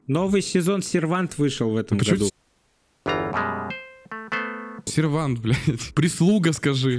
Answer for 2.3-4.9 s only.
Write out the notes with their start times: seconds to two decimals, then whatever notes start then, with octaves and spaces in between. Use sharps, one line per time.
3.06 G1 E2 E3 F4 A#5
3.33 F#2 B2 G3 G#3
3.70 C5
4.12 A3
4.32 A3 B3 C5